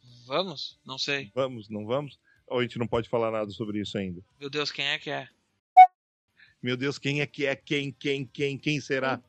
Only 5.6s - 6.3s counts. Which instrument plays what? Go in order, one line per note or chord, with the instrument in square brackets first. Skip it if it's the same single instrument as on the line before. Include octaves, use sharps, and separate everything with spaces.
[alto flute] F#5